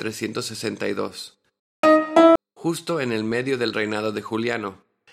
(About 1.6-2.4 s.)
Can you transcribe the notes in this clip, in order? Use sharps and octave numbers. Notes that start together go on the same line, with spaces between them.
D#4
E4